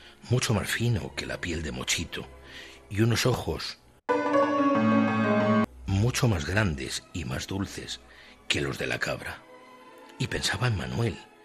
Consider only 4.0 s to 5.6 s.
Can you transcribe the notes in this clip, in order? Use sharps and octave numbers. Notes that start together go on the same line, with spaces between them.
D4 B4
D4
C#5
D4
C#4
A2
C#4
A2
G#3
A2